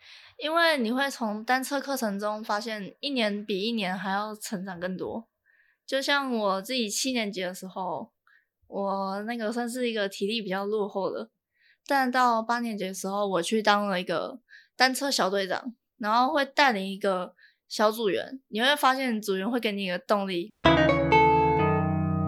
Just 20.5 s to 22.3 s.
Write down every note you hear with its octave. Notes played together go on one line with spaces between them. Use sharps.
D#2 C#3 E3 E4
D#4
C#5
A4
F#2 D#3